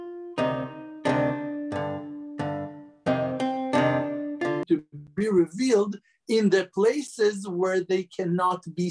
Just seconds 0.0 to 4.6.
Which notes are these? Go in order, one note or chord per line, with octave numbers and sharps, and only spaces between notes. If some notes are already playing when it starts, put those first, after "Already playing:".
Already playing: F4
D2 C3 D#3 D#4
D2 C3 D#3 D4
G2 D3
G2 D3
F2 C3 D#3 C4
C4
F2 C3 D#3 D4
D3 F4